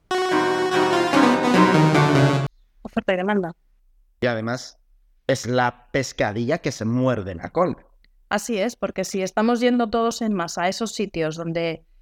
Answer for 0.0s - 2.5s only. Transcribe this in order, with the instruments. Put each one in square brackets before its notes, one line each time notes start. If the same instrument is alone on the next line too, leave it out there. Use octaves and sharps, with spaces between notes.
[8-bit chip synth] F#4
[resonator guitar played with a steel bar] E2 B2 G3 C4 D#4
[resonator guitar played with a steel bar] E2 B2 G3 C4 D#4 [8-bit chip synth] F#4
[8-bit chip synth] F4
[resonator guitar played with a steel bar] E2 B2 G3 C4 D#4 [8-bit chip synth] C#4
[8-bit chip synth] B3
B3
[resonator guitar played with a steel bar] E2 B2 G3 C4 D#4 [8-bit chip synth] F#3
[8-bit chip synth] D#3
[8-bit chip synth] D3 [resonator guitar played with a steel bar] A3 D4 F#4
[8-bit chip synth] C#3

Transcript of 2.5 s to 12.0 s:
oferta y demanda. Y además, es la pescadilla que se muerde la cola. Así es, porque si estamos yendo todos en masa a esos sitios donde